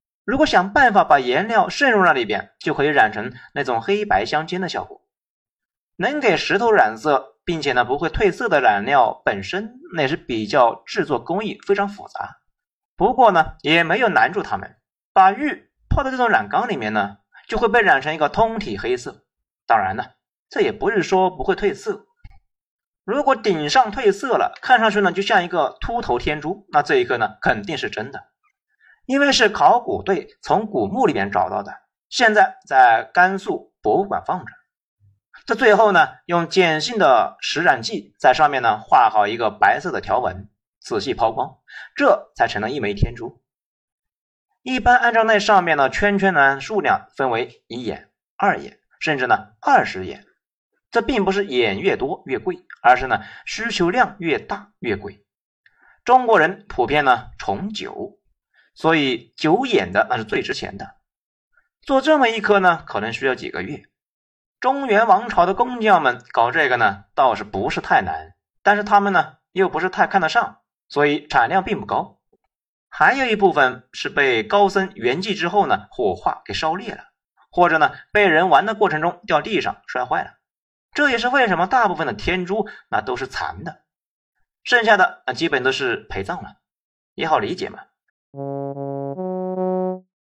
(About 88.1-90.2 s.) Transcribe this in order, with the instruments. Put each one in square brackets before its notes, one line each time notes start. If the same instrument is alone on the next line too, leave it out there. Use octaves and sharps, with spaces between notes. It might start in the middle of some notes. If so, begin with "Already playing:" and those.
[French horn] C#3
C#3
F#3
F#3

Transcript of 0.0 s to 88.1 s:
如果想办法把颜料渗入那里边，就可以染成那种黑白相间的效果，能给石头染色。并且呢，不会褪色的染料本身那是比较制作工艺非常复杂，不过呢，也没有难住他们。把玉泡在这种染缸里面呢，就会被染成一个通体黑色。当然呢，这也不是说不会褪色。如果顶上褪色了，看上去呢就像一个秃头天珠，那这一颗呢肯定是真的，因为是考古队从古墓里面找到的，现在在甘肃博物馆放着。这最后呢，用碱性的石染剂在上面呢画好一个白色的条纹，仔细抛光，这才成了一枚天珠。一般按照那上面的圈圈呢数量分为一眼、二眼，甚至呢二十眼。这并不是眼越多越贵，而是呢需求量越大越贵。中国人普遍呢崇酒，所以酒眼的那是最值钱的。做这么一颗呢，可能需要几个月。中原王朝的工匠们搞这个呢，倒是不是太难，但是他们呢又不是太看得上，所以产量并不高。还有一部分是被高僧圆寂之后呢，火化给烧裂了，或者呢被人玩的过程中掉地上摔坏了。这也是为什么大部分的天珠那都是残的，剩下的那基本都是陪葬了，也好理解嘛。